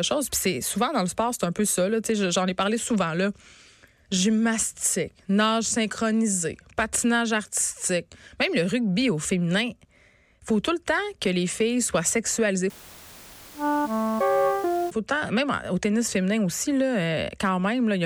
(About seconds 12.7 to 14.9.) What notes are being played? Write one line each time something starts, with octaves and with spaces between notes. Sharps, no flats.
D4
A3
G4 C#5
F4